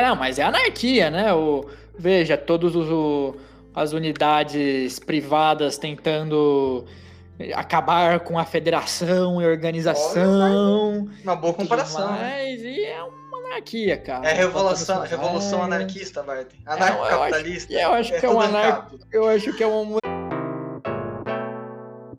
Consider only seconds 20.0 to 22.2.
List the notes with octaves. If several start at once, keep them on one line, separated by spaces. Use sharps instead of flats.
F2 G4 B4
C3 D#3 E4
G1 A#2 G#3 C#5 E5
B2 A3 C#5 E5 G5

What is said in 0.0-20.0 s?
Não, mas é anarquia, né? O, veja, o- as unidades privadas tentando acabar com a federação e organização. Uma boa comparação. né? mais, e é uma anarquia, cara. É revolução, revolução anarquista, Martin. eu acho- Anarcocapitalista. Eu acho que é um anarco. ANCAP. Eu acho que é um.